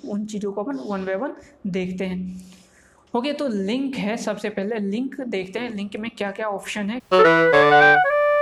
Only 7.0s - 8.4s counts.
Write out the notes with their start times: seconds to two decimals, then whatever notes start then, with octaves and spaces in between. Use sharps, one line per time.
7.12 F#3
7.19 A4
7.24 E3 B4
7.53 D3 C#5
7.62 D5
7.71 F#5
7.81 G5
7.95 F#5
8.04 C#5
8.10 D5